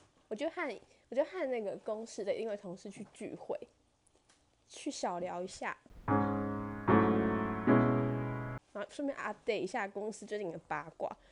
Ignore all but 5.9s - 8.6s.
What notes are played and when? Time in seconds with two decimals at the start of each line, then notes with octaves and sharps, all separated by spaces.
6.08 G#2 G#3 C#4
6.88 G#2 F#3 A3 C#4 E4
7.67 B2 G#3 C#4 E4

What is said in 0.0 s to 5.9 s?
我就和我就和那个公司的一位同事去聚会，去小聊一下，